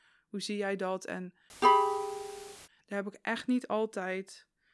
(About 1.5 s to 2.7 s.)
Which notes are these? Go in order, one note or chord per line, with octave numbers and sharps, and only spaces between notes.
G4 G#4 B5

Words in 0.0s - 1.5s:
hoe zie jij dat? En